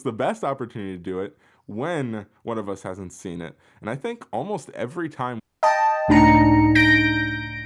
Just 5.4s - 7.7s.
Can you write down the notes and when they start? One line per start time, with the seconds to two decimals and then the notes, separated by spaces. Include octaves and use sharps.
5.63 D#5 G5 A5
6.08 C#2 A2 D4 D#4 A#5 C#7
6.75 G6 A#6 D7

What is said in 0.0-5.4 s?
the best opportunity to do it when one of us hasn't seen it. And I think almost every time